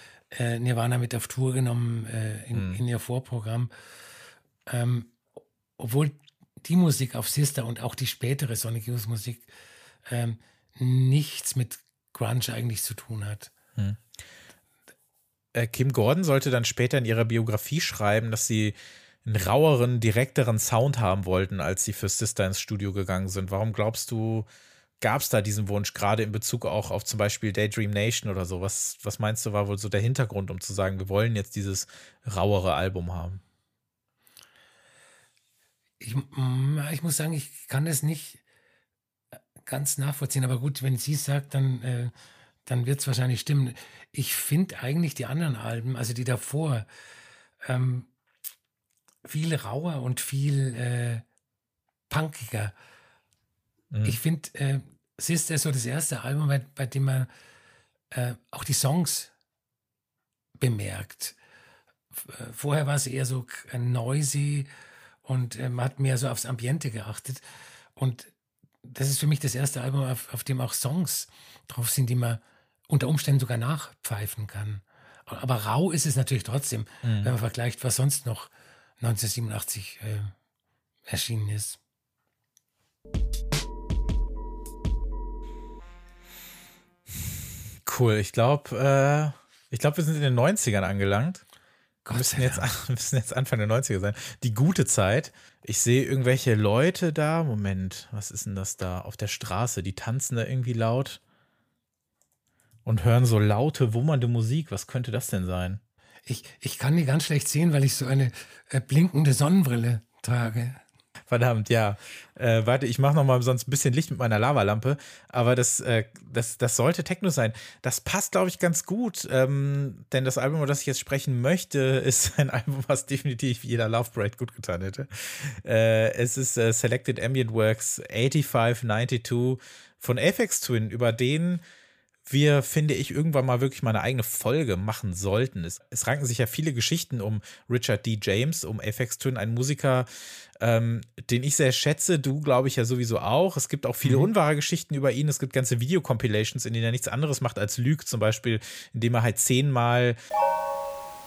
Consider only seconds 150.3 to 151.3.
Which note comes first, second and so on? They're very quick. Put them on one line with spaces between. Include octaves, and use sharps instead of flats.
D#5 G#5 C#6 A#5 C#5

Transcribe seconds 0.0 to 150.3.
äh, Nirvana mit auf Tour genommen äh, in, mhm. in, ihr Vorprogramm. Ähm, obwohl die Musik auf Sister und auch die spätere Sonic Youth Musik ähm, nichts mit Grunge eigentlich zu tun hat. Mhm. Äh, Kim Gordon sollte dann später in ihrer Biografie schreiben, dass sie einen raueren, direkteren Sound haben wollten, als sie für Sister ins Studio gegangen sind. Warum glaubst du, gab es da diesen Wunsch, gerade in Bezug auch auf zum Beispiel Daydream Nation oder so? Was, was meinst du, war wohl so der Hintergrund, um zu sagen, wir wollen jetzt dieses rauere Album haben? Ich, mm, ich muss sagen, ich kann das nicht ganz nachvollziehen, aber gut, wenn sie es sagt, dann äh, dann wird es wahrscheinlich stimmen. Ich finde eigentlich die anderen Alben, also die davor, ähm, viel rauer und viel äh, punkiger. Mhm. Ich finde, äh, Sister ist so das erste Album, bei, bei dem man äh, auch die Songs bemerkt. Äh, vorher war es eher so noisy und äh, man hat mehr so aufs Ambiente geachtet. Und das ist für mich das erste Album, auf, auf dem auch Songs drauf sind, die man unter Umständen sogar nachpfeifen kann. Aber rau ist es natürlich trotzdem, mhm. wenn man vergleicht, was sonst noch 1987 äh, erschienen ist. Cool, ich glaube, äh, ich glaube, wir sind in den 90ern angelangt. Wir müssen, jetzt, müssen jetzt Anfang der 90er sein. Die gute Zeit. Ich sehe irgendwelche Leute da. Moment, was ist denn das da? Auf der Straße. Die tanzen da irgendwie laut und hören so laute, wummernde Musik. Was könnte das denn sein? Ich, ich kann die ganz schlecht sehen, weil ich so eine äh, blinkende Sonnenbrille trage. Verdammt, ja. Äh, warte, ich mache noch mal sonst ein bisschen Licht mit meiner Lavalampe. Aber das, äh, das, das sollte Techno sein. Das passt, glaube ich, ganz gut. Ähm, denn das Album, über das ich jetzt sprechen möchte, ist ein Album, was definitiv jeder Love Parade gut getan hätte. Äh, es ist äh, Selected Ambient Works 8592 von Apex Twin, über den wir, finde ich, irgendwann mal wirklich mal eine eigene Folge machen sollten. Es, es ranken sich ja viele Geschichten um Richard D. James, um Apex Twin, ein Musiker, ähm, den ich sehr schätze. Du, glaube ich, ja sowieso auch. Es gibt auch viele mhm. unwahre Geschichten über ihn. Es gibt ganze Videocompilations, in denen er nichts anderes macht als lügt. Zum Beispiel, indem er halt zehnmal